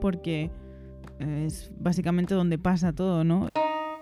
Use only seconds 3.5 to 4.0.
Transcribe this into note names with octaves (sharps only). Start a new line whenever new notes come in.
D#4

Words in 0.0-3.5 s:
porque eh, es básicamente donde pasa todo, ¿no?